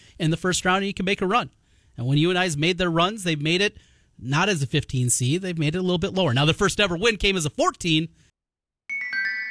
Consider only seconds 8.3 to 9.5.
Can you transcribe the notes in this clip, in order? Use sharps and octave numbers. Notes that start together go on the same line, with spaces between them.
C#7
B6
G6
A6